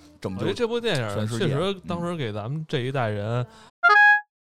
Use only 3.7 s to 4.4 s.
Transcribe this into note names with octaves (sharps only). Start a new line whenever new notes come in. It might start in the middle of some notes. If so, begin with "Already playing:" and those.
F5
G#4
G#5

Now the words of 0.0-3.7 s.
拯救。这部电影确实当时给咱们这一代人，